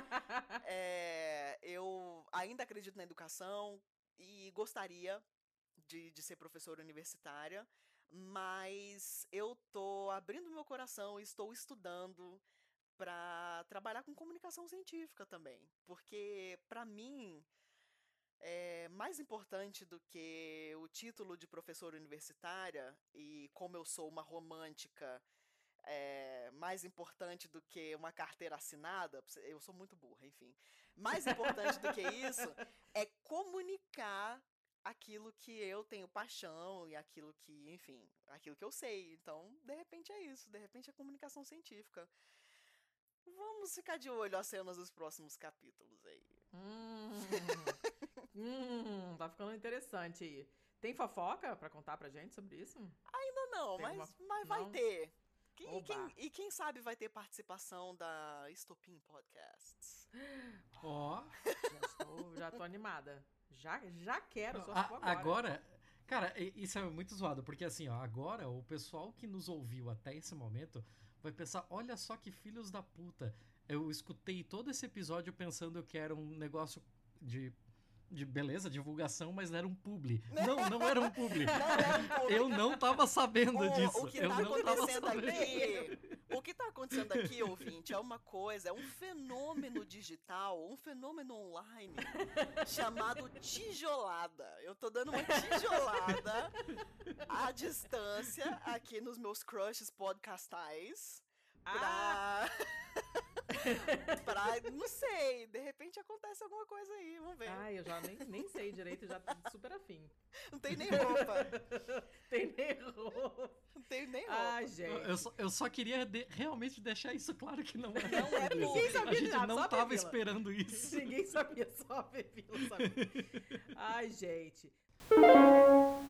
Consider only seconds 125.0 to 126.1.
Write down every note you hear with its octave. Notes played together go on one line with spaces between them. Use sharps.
A4
D#4
F5
C5
C#4